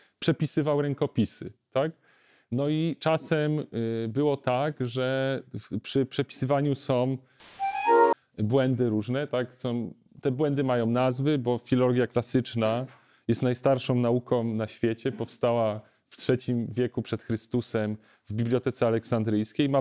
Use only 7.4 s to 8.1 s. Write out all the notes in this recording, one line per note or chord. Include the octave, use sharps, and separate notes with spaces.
G5
G#5
C#4 F4 G#4 A#4 A#5